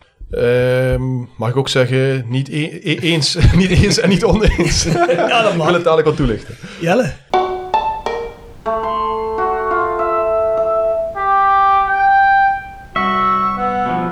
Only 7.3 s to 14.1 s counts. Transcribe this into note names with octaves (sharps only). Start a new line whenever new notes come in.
F#4
A5
A#4
A3
C6
F#4
F4
E5
E5
G4
G5
C2 F#4 E5 C#6
B3 F#5
B2 F3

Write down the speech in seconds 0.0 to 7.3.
Um, mag ik ook zeggen, niet e e eens, niet eens en niet oneens. ja, dat mag. Ik wil het dadelijk wat toelichten. Jelle?